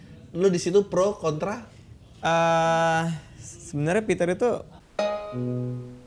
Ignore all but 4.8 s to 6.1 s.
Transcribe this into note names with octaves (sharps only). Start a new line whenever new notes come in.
G#3 G#4 D#5
B2